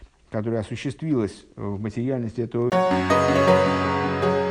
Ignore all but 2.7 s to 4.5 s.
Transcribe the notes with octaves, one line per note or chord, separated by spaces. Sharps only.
F#3 C#5 F#5
F#2
C#3 B4 D#5
F#2
C#5
F#3 B4
F#2
C#3
F#2
F#3 G#4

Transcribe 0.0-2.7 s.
которая осуществилась в материальности этого